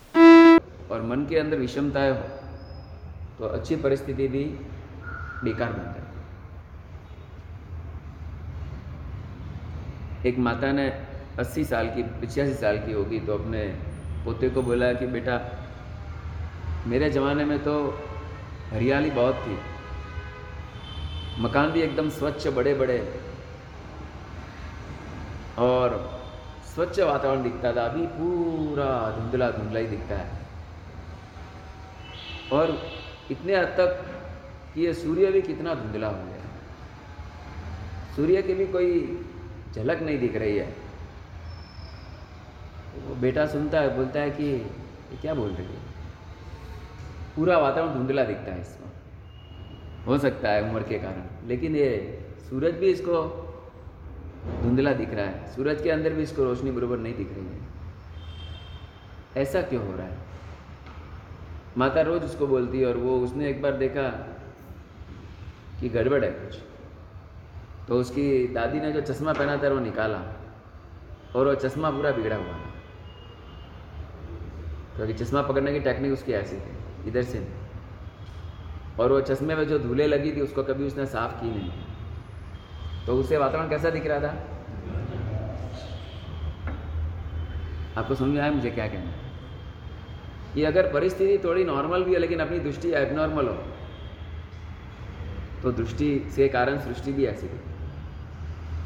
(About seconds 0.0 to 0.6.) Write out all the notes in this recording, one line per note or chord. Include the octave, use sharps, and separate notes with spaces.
E4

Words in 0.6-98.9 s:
और मन के अंदर विषमताएँ हो तो अच्छी परिस्थिति भी बेकार बन जाए एक माता ने 80 साल की पिचासी साल की होगी तो अपने पोते को बोला कि बेटा, मेरे ज़माने में तो हरियाली बहुत थी। मकान भी एकदम स्वच्छ बड़े बड़े और स्वच्छ वातावरण दिखता था। अभी पूरा धुंधला धुंधला ही दिखता है। और इतने हद तक कि ये सूर्य भी कितना धुंधला हो गया। सूर्य की भी कोई झलक नहीं दिख रही है। वो बेटा सुनता है, बोलता है कि, ये क्या बोल रही है? पूरा वातावरण धुंधला दिखता है इसमें। हो सकता है उम्र के कारण, लेकिन ये सूरज भी इसको धुंधला दिख रहा है। सूरज के अंदर भी इसको रोशनी बरोबर नहीं दिख रही है। ऐसा क्यों हो रहा है? माता रोज उसको बोलती है और वो उसने एक बार देखा कि गड़बड़ है कुछ। तो उसकी दादी ने जो चश्मा पहना था वो निकाला और वो चश्मा पूरा बिगड़ा हुआ था। क्योंकि तो चश्मा पकड़ने की टेक्निक उसकी ऐसी थी, इधर से और वो चश्मे में जो धूले लगी थी, उसको कभी उसने साफ़ की नहीं। तो उसे वातावरण कैसा दिख रहा था? आपको समझ आया मुझे क्या कहना कि अगर परिस्थिति थोड़ी नॉर्मल भी है, लेकिन अपनी दृष्टि एबनॉर्मल हो तो दृष्टि से कारण सृष्टि भी ऐसी थी।